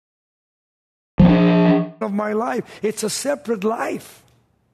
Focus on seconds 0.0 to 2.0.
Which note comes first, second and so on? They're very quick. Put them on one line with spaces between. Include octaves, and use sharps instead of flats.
F3 C4 D4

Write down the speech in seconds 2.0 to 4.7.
of my life. It's a separate life.